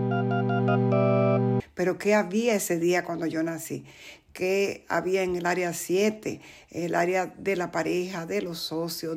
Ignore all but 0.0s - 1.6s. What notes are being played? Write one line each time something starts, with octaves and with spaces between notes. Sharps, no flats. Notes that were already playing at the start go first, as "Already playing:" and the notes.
Already playing: B2 G3
F5
F5
F5
D#5 F5
D5 E5